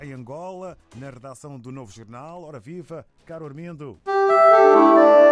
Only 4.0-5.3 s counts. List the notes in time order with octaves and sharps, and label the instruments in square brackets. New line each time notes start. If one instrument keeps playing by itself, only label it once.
[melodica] G4
E5
[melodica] G4 [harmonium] A4
[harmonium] D4
[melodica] A3 [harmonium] E4
[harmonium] D4 [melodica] D5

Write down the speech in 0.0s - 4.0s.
em Angola, na redação do Novo Jornal. Ora viva, caro Armindo,